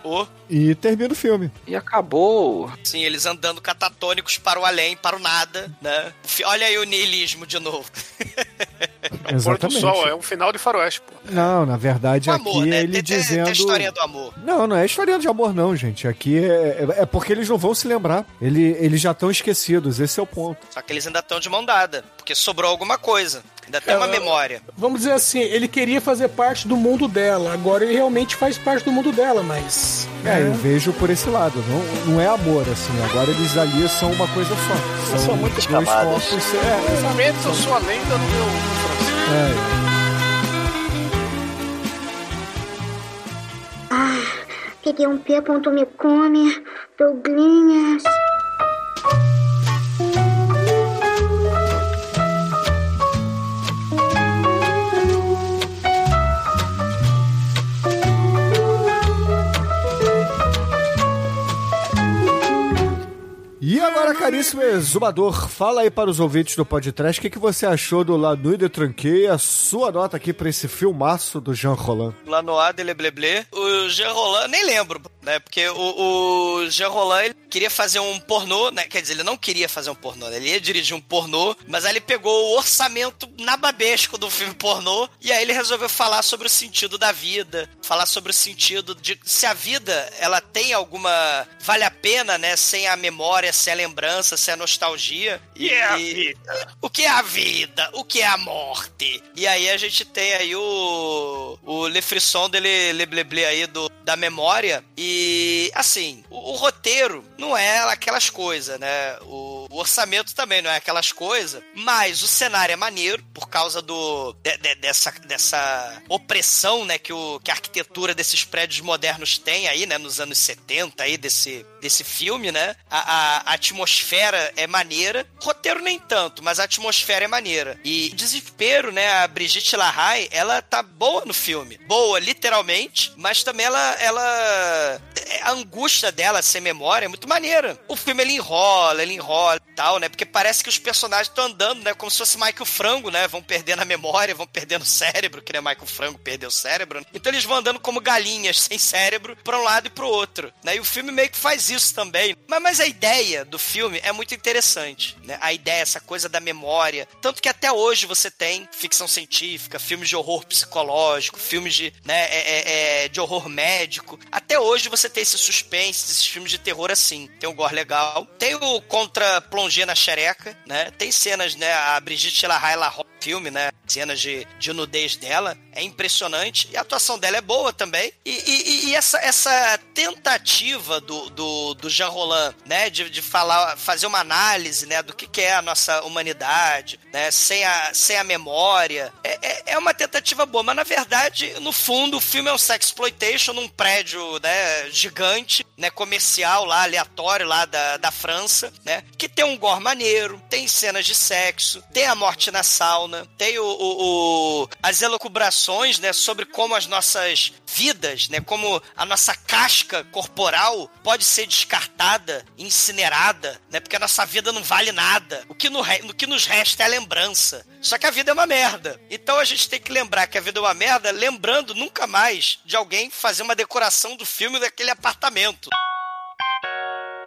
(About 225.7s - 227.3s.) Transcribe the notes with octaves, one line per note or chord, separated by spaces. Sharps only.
F#5 C#6
G5 C6
F#4 A#4 C#5 D#5 F#5